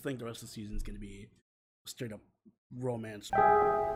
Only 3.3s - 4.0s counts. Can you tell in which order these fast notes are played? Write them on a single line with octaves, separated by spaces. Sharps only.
G5 E5 G#4